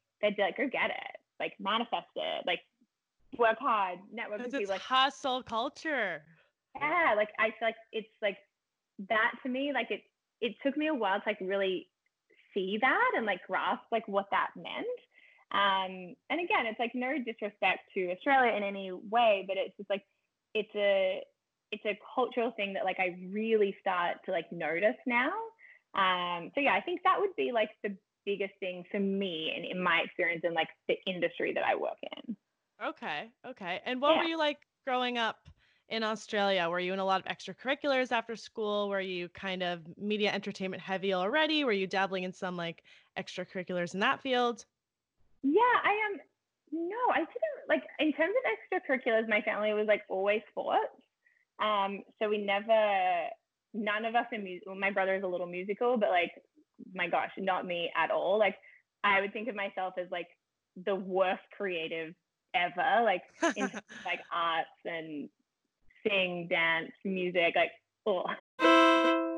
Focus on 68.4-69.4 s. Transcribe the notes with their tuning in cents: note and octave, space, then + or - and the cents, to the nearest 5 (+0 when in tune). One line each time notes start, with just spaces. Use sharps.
E4 +0 C5 +0